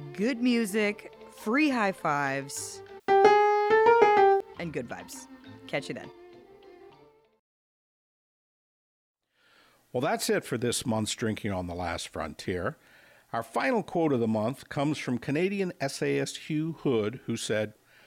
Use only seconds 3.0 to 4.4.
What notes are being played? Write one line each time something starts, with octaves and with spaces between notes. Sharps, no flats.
G4
G#4
A4
A#4
G#4
G4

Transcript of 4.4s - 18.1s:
and good vibes. Catch you then. Well, that's it for this month's Drinking on the Last Frontier. Our final quote of the month comes from Canadian essayist Hugh Hood, who said,